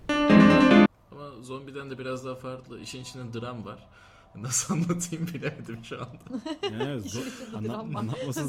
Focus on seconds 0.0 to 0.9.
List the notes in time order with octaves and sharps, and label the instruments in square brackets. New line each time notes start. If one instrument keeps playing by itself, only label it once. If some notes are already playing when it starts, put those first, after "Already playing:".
[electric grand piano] D4
[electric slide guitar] F2 E3 G#3 [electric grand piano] C4
[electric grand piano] D4
C4
D4
[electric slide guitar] G#3 F4 [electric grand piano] D4